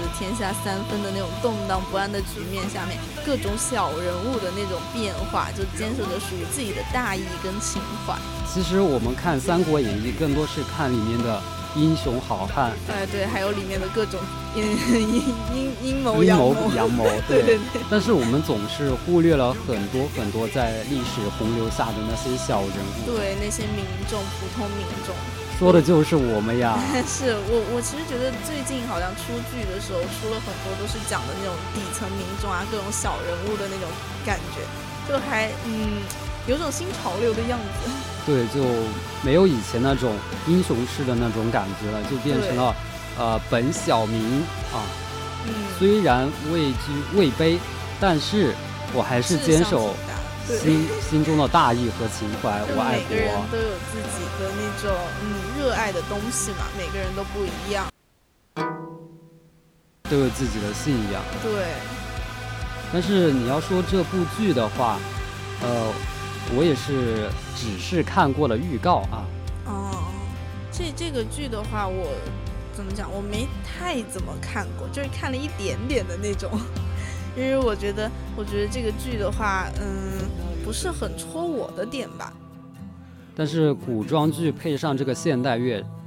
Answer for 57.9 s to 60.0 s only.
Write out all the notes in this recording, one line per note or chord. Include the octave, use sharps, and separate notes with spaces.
D#3 E3 G3 B3 B4